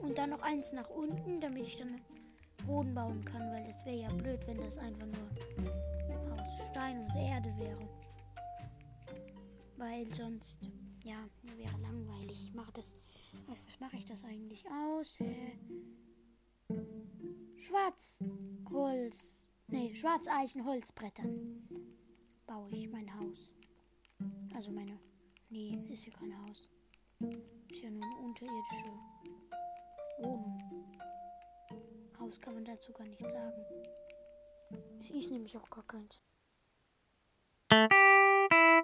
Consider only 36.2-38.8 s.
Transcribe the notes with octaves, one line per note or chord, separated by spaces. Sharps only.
A3
G4
E4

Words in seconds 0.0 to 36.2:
Und dann noch eins nach unten, damit ich dann Boden bauen kann. Weil das wäre ja blöd, wenn das einfach nur aus Stein und Erde wäre. Weil sonst, ja, wäre langweilig. Ich mache das. Was, mache ich das eigentlich aus? Hä? Schwarzholz. Nee, Schwarzeichenholzbrettern baue ich mein Haus. Also meine. Nee, ist hier kein Haus. Ist ja nur eine unterirdische Wohnung. Haus kann man dazu gar nicht sagen. Es ist nämlich auch gar keins.